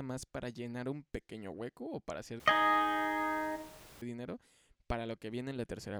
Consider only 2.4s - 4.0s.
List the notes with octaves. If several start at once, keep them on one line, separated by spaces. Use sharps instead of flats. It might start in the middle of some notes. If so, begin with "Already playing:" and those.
D#4 G#4 D#5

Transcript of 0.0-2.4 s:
más para llenar un pequeño hueco o para hacer